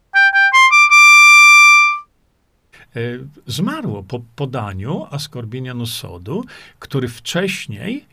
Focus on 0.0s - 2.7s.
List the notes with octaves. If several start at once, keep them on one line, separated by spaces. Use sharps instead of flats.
G5
G5
C6
D6
D6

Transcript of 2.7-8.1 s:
e, zmarło po podaniu askorbinianu sodu, który wcześniej